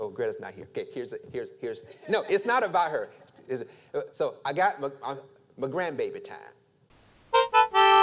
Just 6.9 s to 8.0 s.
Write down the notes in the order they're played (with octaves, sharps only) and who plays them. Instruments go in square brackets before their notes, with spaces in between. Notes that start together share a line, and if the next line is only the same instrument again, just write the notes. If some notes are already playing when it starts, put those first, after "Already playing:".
[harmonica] A#4 C5
A4 B4
G4 A4